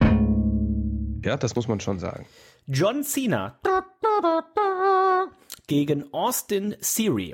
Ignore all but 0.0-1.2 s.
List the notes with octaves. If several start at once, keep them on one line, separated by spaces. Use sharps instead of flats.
C#2 G#2 A3